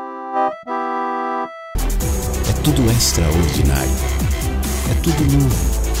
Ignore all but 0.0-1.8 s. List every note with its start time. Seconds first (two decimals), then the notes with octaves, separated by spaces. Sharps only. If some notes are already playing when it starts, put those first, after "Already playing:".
Already playing: C4 E4 G4
0.35 D#5
0.51 E5
0.66 B3 E4 G4 E5